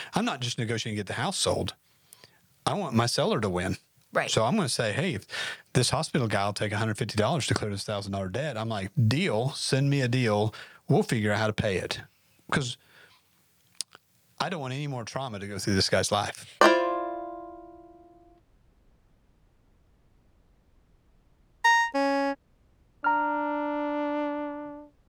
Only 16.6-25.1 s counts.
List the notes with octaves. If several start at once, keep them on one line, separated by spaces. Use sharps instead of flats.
E4 F4 C5 D5
A#5
C#4
D4 A#5 F6